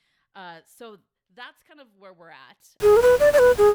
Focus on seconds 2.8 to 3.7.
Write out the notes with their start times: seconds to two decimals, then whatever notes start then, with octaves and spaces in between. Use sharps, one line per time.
2.82 G#4
2.96 A#4
3.02 B4
3.20 D5
3.33 D5
3.39 B4
3.58 G#4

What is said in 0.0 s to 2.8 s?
Uh, so that's kind of where we're at.